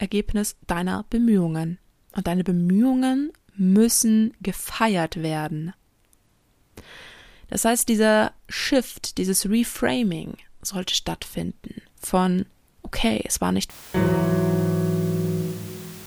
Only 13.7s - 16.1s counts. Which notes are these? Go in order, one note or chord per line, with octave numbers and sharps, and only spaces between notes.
G#2 E3 F#3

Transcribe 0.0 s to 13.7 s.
Ergebnis deiner Bemühungen. Und deine Bemühungen müssen gefeiert werden. Das heißt, dieser Shift, dieses Reframing sollte stattfinden von, okay, es war nicht